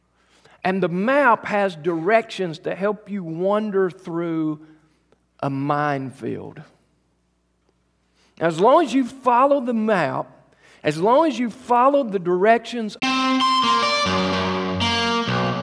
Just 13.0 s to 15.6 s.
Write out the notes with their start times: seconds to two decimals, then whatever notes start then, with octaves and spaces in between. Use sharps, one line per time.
13.03 C4
13.41 C6
13.63 A#3
13.83 D5
14.06 F#2
14.33 F#2
14.81 A#3
15.28 B1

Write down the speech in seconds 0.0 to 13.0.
and the map has directions to help you wander through a minefield. As long as you follow the map, as long as you follow the directions